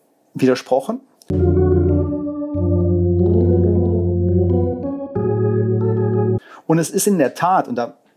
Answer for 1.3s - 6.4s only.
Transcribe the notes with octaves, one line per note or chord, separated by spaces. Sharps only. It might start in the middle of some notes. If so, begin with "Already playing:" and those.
Already playing: F2 D3 F#3
F4
F#4
F4
D4
F#2 F3
F#3
G#3
A3
B3
F#3
G#3
B3
A3
F#3
B3
C#4
A2 F#3 G#4
A4
G#4
G#4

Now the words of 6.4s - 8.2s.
und es ist in der Tat, und da